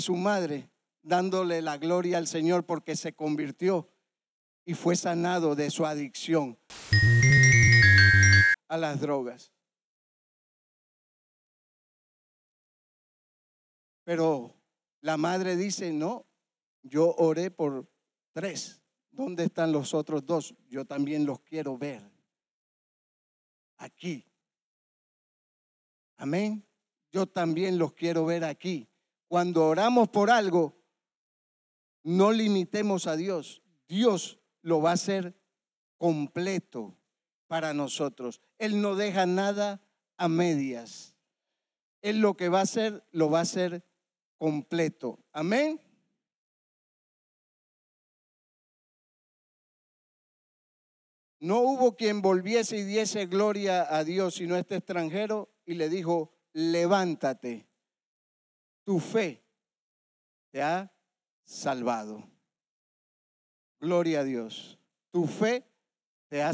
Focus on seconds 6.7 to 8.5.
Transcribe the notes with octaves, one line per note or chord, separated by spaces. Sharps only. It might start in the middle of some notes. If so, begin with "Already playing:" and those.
G#2 A#6
G#2
A#2
C3 C7
C#3 A#6
C3
C7
A#2 C#7
G#2 C7
A#2 A#6
G2 G#6
G6
G2
C7
G#6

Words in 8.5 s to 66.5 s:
a las drogas. Pero la madre dice, no, yo oré por tres. ¿Dónde están los otros dos? Yo también los quiero ver. Aquí. Amén. Yo también los quiero ver aquí. Cuando oramos por algo, no limitemos a Dios. Dios lo va a hacer completo para nosotros. Él no deja nada a medias. Él lo que va a hacer, lo va a hacer completo. Amén. No hubo quien volviese y diese gloria a Dios, sino este extranjero, y le dijo, levántate, tu fe te ha salvado. Gloria a Dios. Tu fe te ha